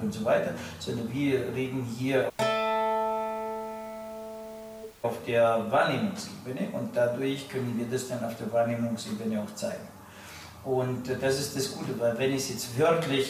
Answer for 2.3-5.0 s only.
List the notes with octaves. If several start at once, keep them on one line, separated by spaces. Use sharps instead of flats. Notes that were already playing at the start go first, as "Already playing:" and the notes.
A3 A4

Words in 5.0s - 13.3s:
auf der Wahrnehmungsebene und dadurch können wir das dann auf der Wahrnehmungsebene auch zeigen. Und äh, das ist das Gute, weil wenn ich es jetzt wörtlich